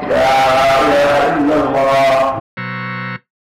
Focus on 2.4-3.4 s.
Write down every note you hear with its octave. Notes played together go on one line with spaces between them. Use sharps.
B2 F#3 C5 A#5 C#6 E6